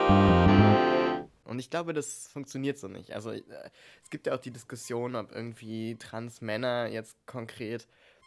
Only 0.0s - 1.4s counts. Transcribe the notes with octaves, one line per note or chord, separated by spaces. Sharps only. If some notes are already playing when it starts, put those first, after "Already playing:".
Already playing: F3 A#3 D#4 G4
G2
F2
D2 G2 C3 F3 C4 G4
G#2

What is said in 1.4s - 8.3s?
Und ich glaube, das funktioniert so nicht. Also äh, es gibt ja auch die Diskussion, ob irgendwie Trans-Männer jetzt konkret